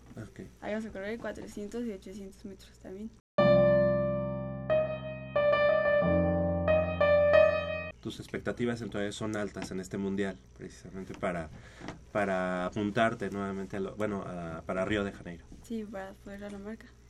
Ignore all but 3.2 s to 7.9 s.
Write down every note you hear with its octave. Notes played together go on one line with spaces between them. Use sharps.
C2 C3 F3 D5
D#5
D5
D5
D#5
D5
F2 D#3 D5
D#5
D5
D#5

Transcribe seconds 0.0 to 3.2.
ok. Ahí vamos a correr 400 y 800 metros también.